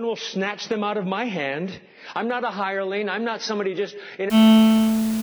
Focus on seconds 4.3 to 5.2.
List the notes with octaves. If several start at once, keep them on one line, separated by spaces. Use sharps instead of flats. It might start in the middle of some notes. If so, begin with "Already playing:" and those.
Already playing: A3